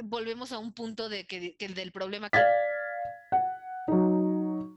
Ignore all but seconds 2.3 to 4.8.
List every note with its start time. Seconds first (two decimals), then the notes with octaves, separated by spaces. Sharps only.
2.33 D5 F5 G#6 A6 B6
3.32 F#5
3.88 F#3 D#4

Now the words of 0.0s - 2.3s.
volvemos a un punto de que, que el del problema